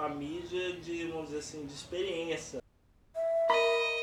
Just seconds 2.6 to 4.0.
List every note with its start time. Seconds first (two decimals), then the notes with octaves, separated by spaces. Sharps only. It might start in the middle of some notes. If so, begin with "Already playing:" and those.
3.16 E5
3.50 A#4 D#5 B5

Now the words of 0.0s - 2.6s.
a mídia de, vamos dizer assim, de experiência,